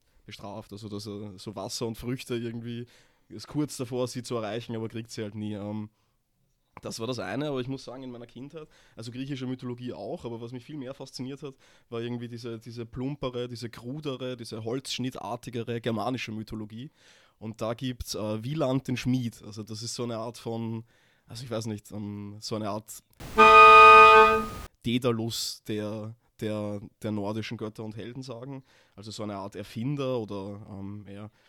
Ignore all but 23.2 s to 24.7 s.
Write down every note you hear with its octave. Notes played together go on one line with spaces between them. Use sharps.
A3 D#6